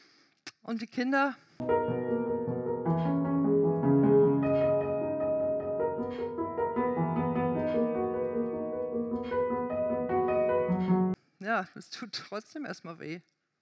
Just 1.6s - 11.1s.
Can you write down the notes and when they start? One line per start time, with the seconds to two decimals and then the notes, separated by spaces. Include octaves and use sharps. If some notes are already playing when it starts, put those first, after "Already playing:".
Already playing: B2 D#4
1.69 A#4
1.88 B2
2.08 A#3
2.26 A#4
2.47 B2
2.66 A#4
2.85 E3
3.05 C#4
3.25 C#4
3.44 G#3
3.63 E3
3.83 C#3
4.03 G#3
4.23 C#3
4.43 D#5
4.61 D#5
4.81 D#5
5.01 D#4
5.20 D#5
5.40 D#5
5.60 D#5
5.80 A#4
5.98 B3
6.19 A#4
6.38 E4
6.58 A#4
6.76 B3
6.97 E3
7.16 B3
7.35 B3
7.55 D#4
7.74 A#3
7.95 F#4
8.14 B4
8.33 A#3
8.52 D#4
8.72 B4
8.92 A#3
9.11 B3
9.31 B4
9.50 B3
9.70 D#5
9.90 B3
10.09 F#4
10.28 D#5
10.49 B4
10.68 F#3
10.88 F#3